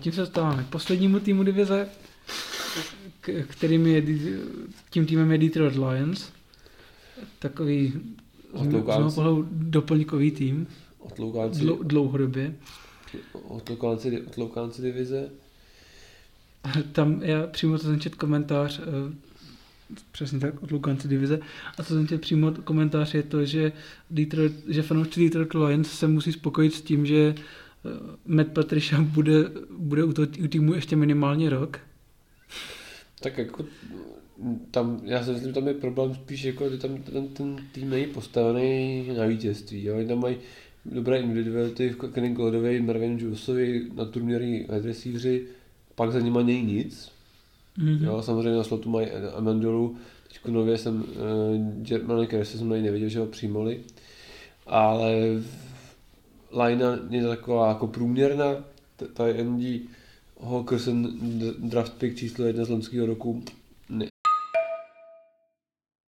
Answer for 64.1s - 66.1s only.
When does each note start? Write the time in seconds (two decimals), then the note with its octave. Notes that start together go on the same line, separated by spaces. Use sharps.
64.25 D#6
64.54 E5